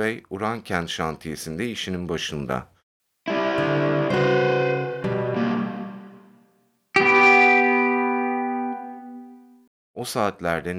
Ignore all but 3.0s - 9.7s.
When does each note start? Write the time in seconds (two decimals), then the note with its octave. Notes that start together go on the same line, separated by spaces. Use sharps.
3.28 G3 E4
3.58 D3
4.10 C#3 F#4 B4 C5
5.04 B2 G3
5.35 B1 A#3
6.96 B3 G4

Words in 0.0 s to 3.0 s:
Bey, Uran Kent şantiyesinde işinin başında.